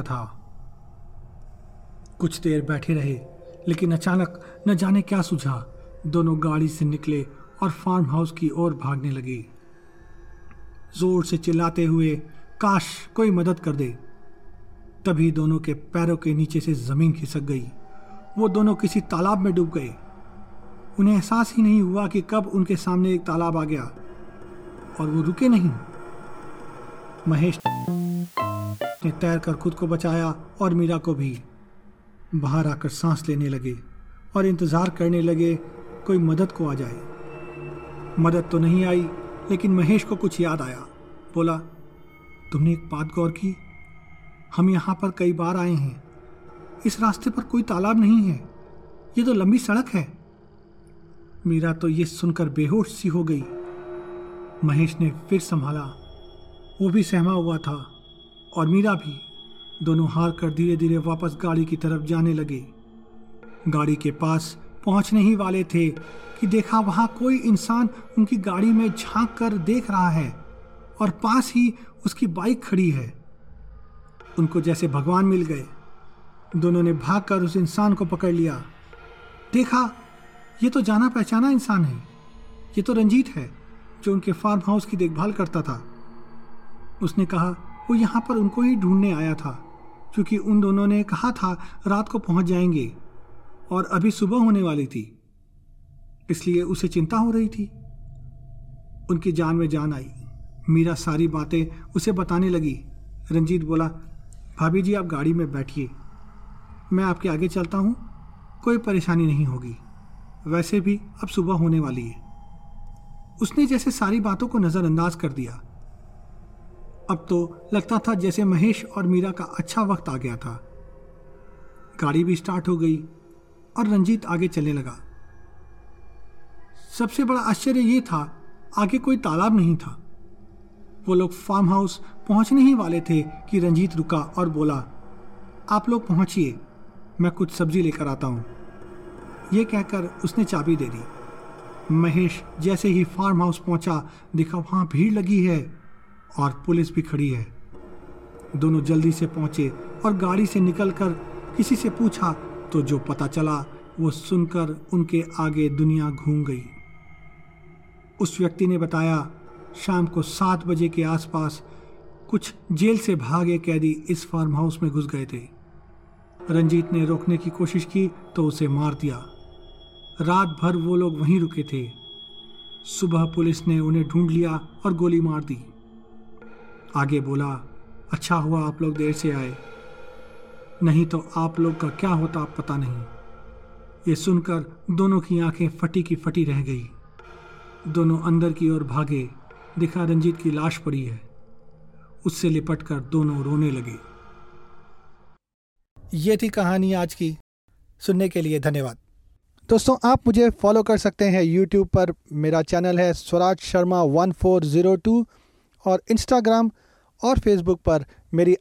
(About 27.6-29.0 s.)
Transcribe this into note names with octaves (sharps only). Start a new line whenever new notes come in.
B1 A5
F3
G#2 E5 C6
D5 F5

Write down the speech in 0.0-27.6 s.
था। कुछ देर बैठे रहे, लेकिन अचानक न जाने क्या सुझा। दोनों गाड़ी से निकले और फार्म हाउस की ओर भागने लगे। ज़ोर से चिल्लाते हुए, काश कोई मदद कर दे। तभी दोनों के पैरों के नीचे से ज़मीन खिसक गई। वो दोनों किसी तालाब में डूब गए। उन्हें एहसास ही नहीं हुआ कि कब उनके सामने एक तालाब आ गया, और वो रुके नहीं। महेश